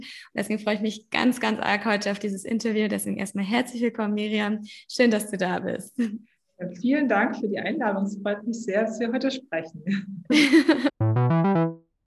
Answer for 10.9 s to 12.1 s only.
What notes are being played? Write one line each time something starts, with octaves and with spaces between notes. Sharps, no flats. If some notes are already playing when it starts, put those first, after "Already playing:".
A2
B2
E3
G3
E3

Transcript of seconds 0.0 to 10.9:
Und deswegen freue ich mich ganz, ganz arg heute auf dieses Interview. Deswegen erstmal herzlich willkommen, Miriam. Schön, dass du da bist. Ja, vielen Dank für die Einladung. Es freut mich sehr, dass wir heute sprechen.